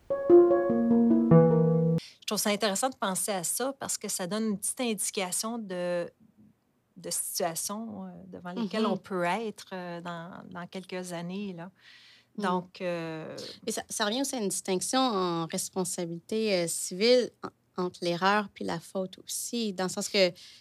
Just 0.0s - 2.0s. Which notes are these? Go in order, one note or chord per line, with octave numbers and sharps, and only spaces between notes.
C#5
F4
C#5
A#3
A#3
E4
E3 E4
A#4
A#4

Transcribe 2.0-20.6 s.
je trouve ça intéressant de penser à ça parce que ça donne une petite indication de, de situations euh, devant lesquelles on mm-hmm. peut être euh, dans, dans, quelques années. Là. Mm. Donc. Euh, ça, ça, revient aussi à une distinction en responsabilité civile entre l'erreur puis la faute aussi, dans le sens que